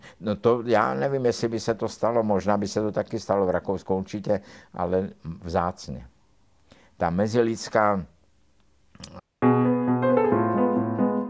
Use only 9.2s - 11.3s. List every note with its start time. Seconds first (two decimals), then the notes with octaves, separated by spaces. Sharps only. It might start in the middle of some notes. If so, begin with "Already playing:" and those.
9.42 B2 G#4
9.65 B3
9.87 B2
10.02 C5
10.09 B3 B4
10.17 A4
10.24 G#4
10.32 A2 F4
10.54 G#3 B3
10.76 A2
10.98 G#3 B3